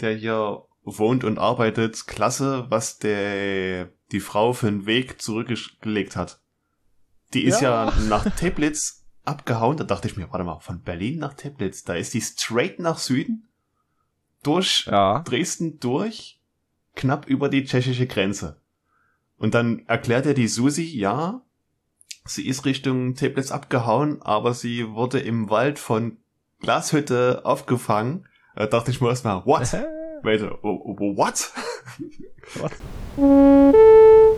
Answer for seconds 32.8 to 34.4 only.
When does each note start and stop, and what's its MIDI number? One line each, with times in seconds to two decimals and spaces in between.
33.19 33.70 61
33.73 34.32 69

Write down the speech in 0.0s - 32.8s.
der hier wohnt und arbeitet, klasse, was der, die Frau für einen Weg zurückgelegt hat. Die ist ja, Ja. nach Teplitz abgehauen. Da dachte ich mir, warte mal, von Berlin nach Teplitz, da ist die straight nach Süden, durch Ja. Dresden durch, knapp über die tschechische Grenze. Und dann erklärt er die Susi, ja, sie ist Richtung Teplitz abgehauen, aber sie wurde im Wald von Glashütte aufgefangen. Da dachte ich mir erstmal, what? Wait, oh, oh, what? Was?